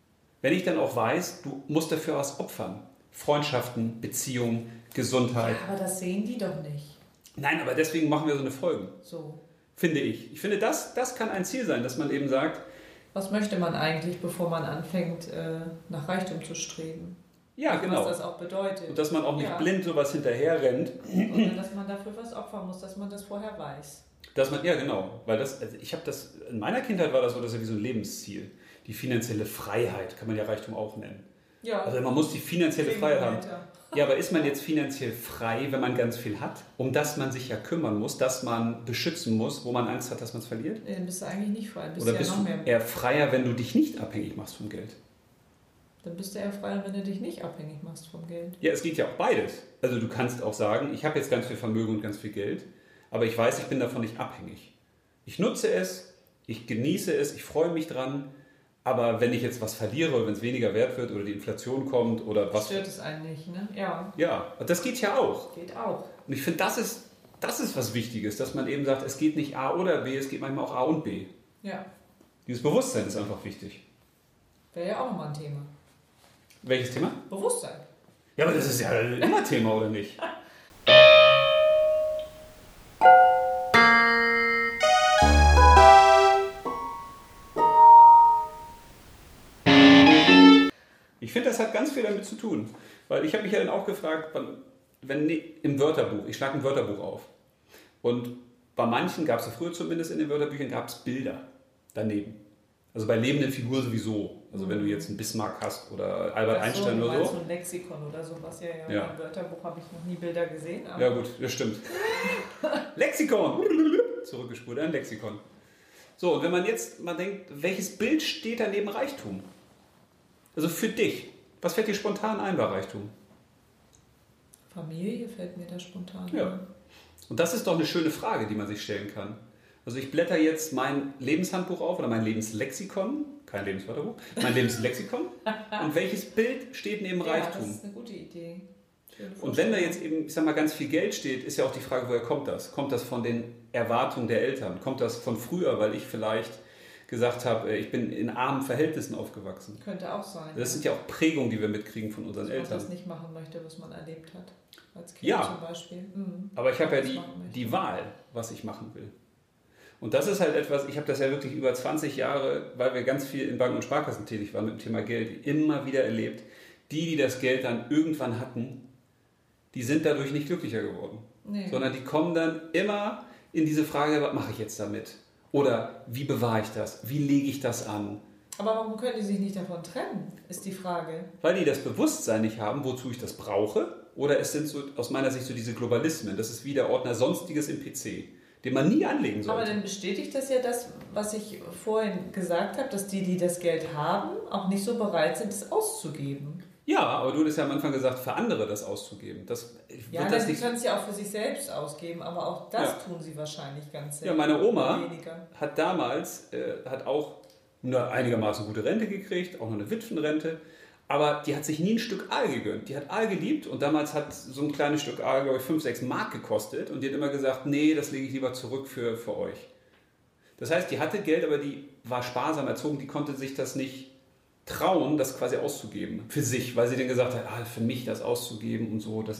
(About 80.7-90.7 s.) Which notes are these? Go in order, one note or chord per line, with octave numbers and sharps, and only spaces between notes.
C#5 D#5
C5 F#5 A5
A#3 E6 A#6 C7
D#5 F#5
D2 G#5
B4
G4 E5 G5
B5 C#6
A4 D#5 A#5
F2 C#3 D4
D#3 F5 G#5
F#2 A4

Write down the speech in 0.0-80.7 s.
Wenn ich dann auch weiß, du musst dafür was opfern. Freundschaften, Beziehungen, Gesundheit. Aber das sehen die doch nicht. Nein, aber deswegen machen wir so eine Folge, So. Finde ich. Ich finde, das, das kann ein Ziel sein, dass man eben sagt, Was möchte man eigentlich, bevor man anfängt, äh, nach Reichtum zu streben? ja, genau. Was das auch bedeutet. Und dass man auch nicht Ja. blind sowas hinterher rennt. Sondern dass man dafür was opfern muss, dass man das vorher weiß. Dass man, ja genau, weil das, also ich habe das, in meiner Kindheit war das so, das ist ja wie so ein Lebensziel. Die finanzielle Freiheit kann man ja Reichtum auch nennen. Ja. Also man muss die finanzielle Freiheit haben. Ja, aber ist man jetzt finanziell frei, wenn man ganz viel hat, um das man sich ja kümmern muss, das man beschützen muss, wo man Angst hat, dass man es verliert? Nee, dann bist du eigentlich nicht frei. Bist Oder du ja bist noch du mehr. eher freier, wenn du dich nicht abhängig machst vom Geld? Dann bist du eher frei, wenn du dich nicht abhängig machst vom Geld. Ja, es geht ja auch beides. Also du kannst auch sagen, ich habe jetzt ganz viel Vermögen und ganz viel Geld, aber ich weiß, ich bin davon nicht abhängig. Ich nutze es, ich genieße es, ich freue mich dran, aber wenn ich jetzt was verliere oder wenn es weniger wert wird oder die Inflation kommt oder was. Stört es einen nicht, ne? Ja, Ja, das geht ja auch. geht auch. Und ich finde, das ist, das ist was Wichtiges, dass man eben sagt, es geht nicht A oder B, es geht manchmal auch A und B. Ja, Dieses Bewusstsein ist einfach wichtig. wäre ja auch nochmal ein Thema. Welches Thema? Bewusstsein. Ja, aber das ist ja immer Thema, oder nicht?